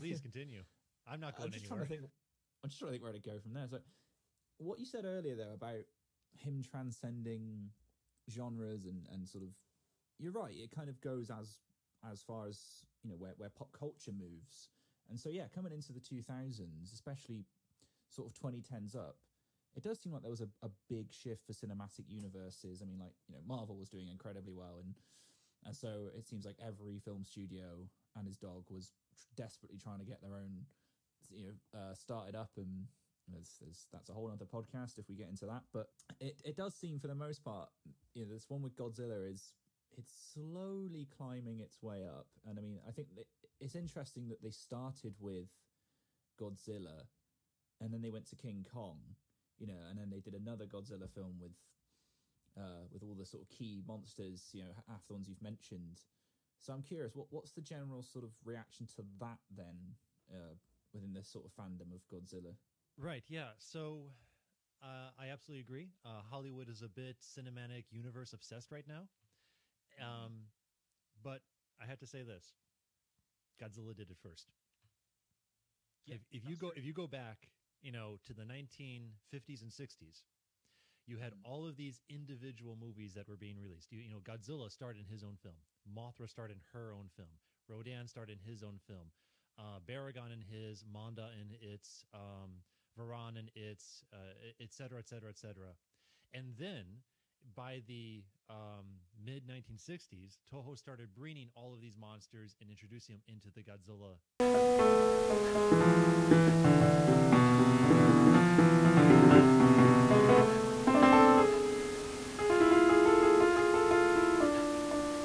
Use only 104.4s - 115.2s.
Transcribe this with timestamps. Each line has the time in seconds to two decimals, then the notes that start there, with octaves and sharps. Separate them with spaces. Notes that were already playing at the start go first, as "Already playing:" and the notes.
Already playing: B3
104.54 B3
104.79 A3
105.30 G#3
105.55 G#3
105.72 E3
105.81 F3
106.31 E3
106.48 E3
106.64 D3
106.81 D3
107.08 C3
107.33 B2
107.58 C3
107.83 D3
107.90 E3
107.97 D3
108.09 E3
108.27 E3
108.34 F3
108.58 E3
108.85 F3
108.97 D3
109.10 C3
109.22 C3
109.31 D3
109.35 C3
109.60 B2
109.79 B2
109.85 C3
110.11 G#3
110.29 B3
110.36 A3
110.87 C4
110.95 D4
111.03 C4
111.13 A4
111.37 G#4
112.39 G#4
112.50 F4
112.60 E4
112.71 F4
112.89 G#4
113.06 A4
113.23 G#4
113.40 F4
113.56 G#4
113.74 A4
113.91 F4
114.15 E4
114.40 D4
114.91 D4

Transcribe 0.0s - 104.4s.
Please continue. I'm not I'm going just anywhere. trying to think. I'm just trying to think where to go from there. So, what you said earlier though about him transcending genres and and sort of, you're right. It kind of goes as as far as you know where where pop culture moves. And so yeah, coming into the 2000s, especially sort of 2010s up, it does seem like there was a, a big shift for cinematic universes. I mean, like you know, Marvel was doing incredibly well, and and so it seems like every film studio and his dog was tr- desperately trying to get their own, you know, uh, started up. And there's, there's, that's a whole other podcast if we get into that. But it, it does seem, for the most part, you know, this one with Godzilla is it's slowly climbing its way up. And I mean, I think it's interesting that they started with Godzilla, and then they went to King Kong, you know, and then they did another Godzilla film with uh, with all the sort of key monsters, you know, half the ones you've mentioned. So I'm curious, what what's the general sort of reaction to that then uh, within the sort of fandom of Godzilla? Right. Yeah. So uh, I absolutely agree. Uh, Hollywood is a bit cinematic universe obsessed right now. Um, but I have to say this: Godzilla did it first. Yeah, if if you go true. if you go back, you know, to the 1950s and 60s, you had Mm. all of these individual movies that were being released. You, you know, Godzilla starred in his own film. Mothra starred in her own film. Rodan starred in his own film. Uh, Baragon in his, Manda in its, um, Varan and its, uh, et cetera, et cetera, et cetera. And then by the um, mid 1960s, Toho started bringing all of these monsters and introducing them into the Godzilla